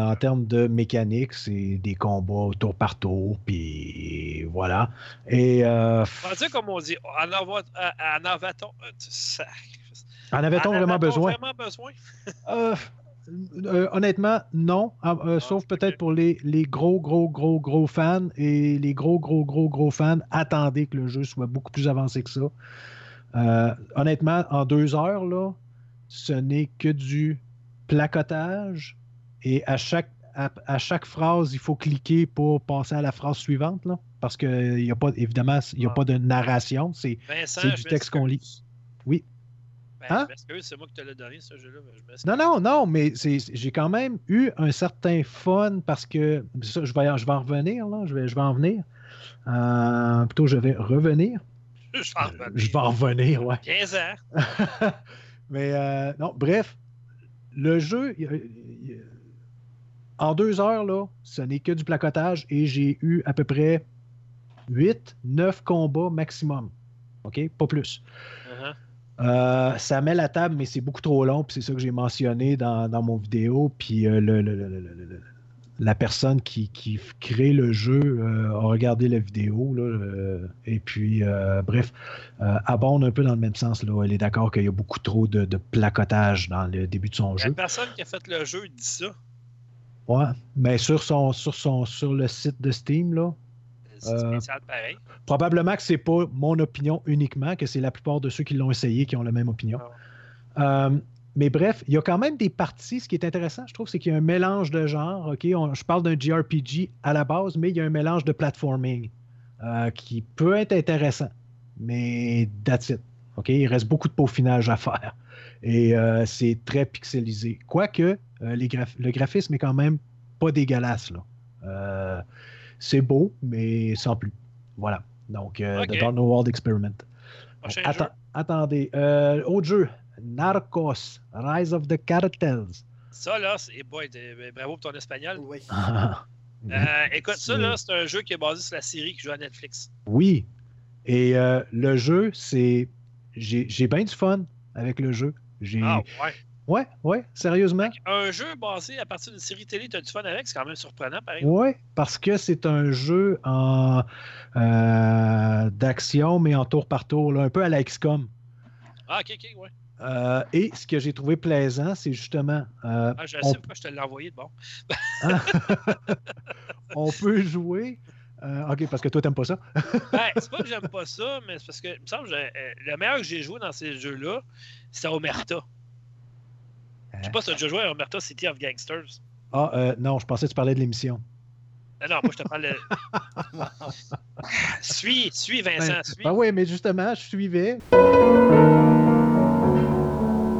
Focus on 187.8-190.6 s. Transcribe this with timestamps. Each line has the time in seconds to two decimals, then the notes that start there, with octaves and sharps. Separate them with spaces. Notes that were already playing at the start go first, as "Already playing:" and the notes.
187.92 F#2 B4
188.13 B4
188.21 A#3
188.35 B4
188.49 D#3 A4
188.57 A#4
188.77 A#3
189.06 A#3
189.35 F#2
189.63 D2
189.91 D2
190.19 A3